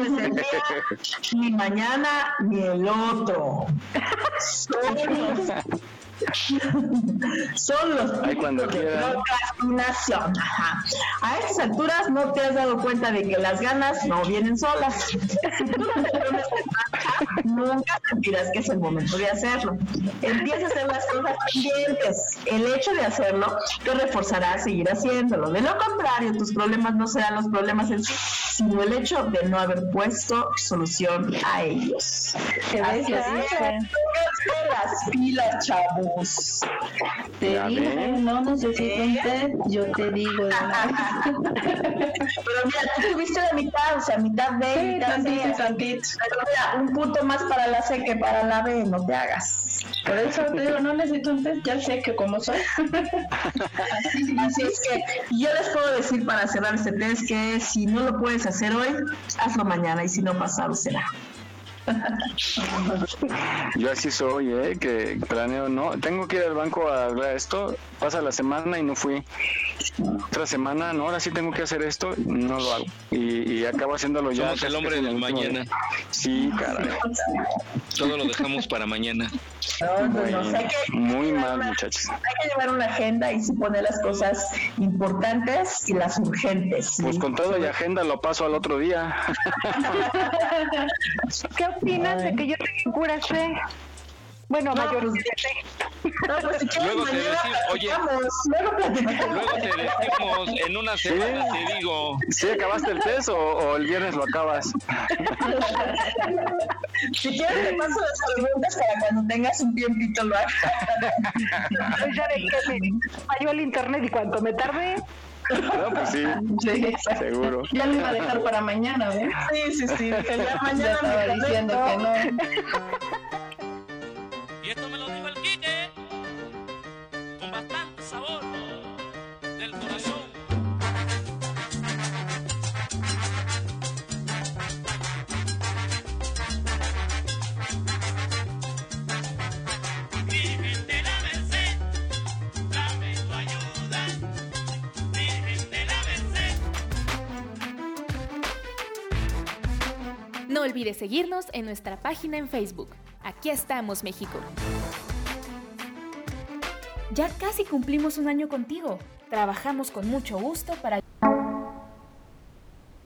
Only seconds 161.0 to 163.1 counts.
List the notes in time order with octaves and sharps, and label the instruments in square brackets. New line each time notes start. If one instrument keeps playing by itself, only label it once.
[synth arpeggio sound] A3 C#4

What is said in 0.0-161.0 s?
es el día, ni mañana, ni el otro. Los, son los Ay, cuando de procrastinación. Ajá. A estas alturas no te has dado cuenta de que las ganas no vienen solas. Si tú no te pones en marcha, nunca sentirás que es el momento de hacerlo. Empieza a hacer las cosas pendientes. El hecho de hacerlo te reforzará a seguir haciéndolo. De lo contrario, tus problemas no serán los problemas en sí, sino el hecho de no haber puesto solución a ellos. Es. Las pilas, chavos. Te Ya ves. no necesito un té, yo te digo. Pero mira, tú tuviste la mitad, o sea, mitad B, Sí, mitad tantito, C. tantito. Pero mira, un punto más para la C que para la B, no te hagas. Por eso te digo, no necesito un té, ya sé que como soy. Así, así es que yo les puedo decir para cerrar este test que si no lo puedes hacer hoy, hazlo mañana y si no pasado será. Yo así soy, ¿eh? Que planeo, no. Tengo que ir al banco a arreglar esto. Pasa la semana y no fui. Otra semana, no, ahora sí tengo que hacer esto, no lo hago. Y, y acabo haciéndolo ya. Somos el hombre del mañana. día. Sí, caray. Todo lo dejamos para mañana. No, Bueno, hay que- muy mal, muchachos. Hay que llevar una agenda y poner las cosas importantes y las urgentes. Pues con todo y agenda lo paso al otro día. ¿Qué opinas de que yo tengo pura? Bueno, No, mayoría pues. No, pues Luego te decimos, oye. luego. Luego te decimos, en una semana te digo. ¿Sí acabaste el test o, o el viernes lo acabas? Si quieres, te paso las preguntas para cuando tengas un tiempito lo hagas. Ya de que me falló el internet y cuanto me tardé. No, pues sí, Sí, seguro. Ya lo iba a dejar para mañana, ¿ves? Sí, sí, sí. que ya Ya mañana estaba me diciendo que no. Olvides seguirnos en nuestra página en Facebook. Aquí estamos, México. Ya casi cumplimos un año contigo. Trabajamos con mucho gusto para